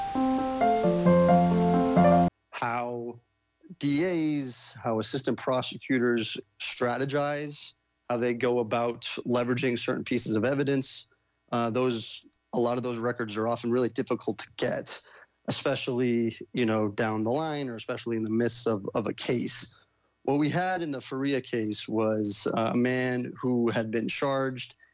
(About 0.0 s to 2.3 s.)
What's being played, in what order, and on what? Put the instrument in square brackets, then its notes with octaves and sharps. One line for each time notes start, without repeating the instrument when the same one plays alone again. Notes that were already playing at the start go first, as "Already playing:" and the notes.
Already playing: [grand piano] G5
C4
C4
A3 F5
F3 D5
F2 C5
F2 F5
A3
C4
F2 F5
D5
F5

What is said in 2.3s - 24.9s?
how DAs, how assistant prosecutors strategize, how they go about leveraging certain pieces of evidence. Uh, those a lot of those records are often really difficult to get, especially you know down the line or especially in the midst of, of a case. What we had in the Faria case was uh, a man who had been charged